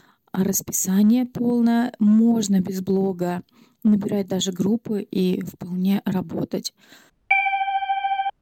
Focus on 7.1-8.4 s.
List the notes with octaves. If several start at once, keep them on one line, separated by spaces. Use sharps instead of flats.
G5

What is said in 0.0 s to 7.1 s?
расписание полное, можно без блога набирать даже группы и вполне работать.